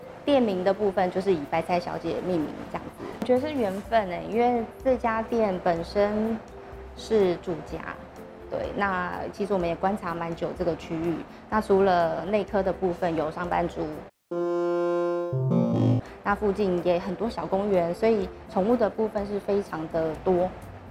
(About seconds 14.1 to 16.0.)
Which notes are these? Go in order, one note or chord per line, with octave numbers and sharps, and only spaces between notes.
F3
C3
A#2 F3
G#1 A#2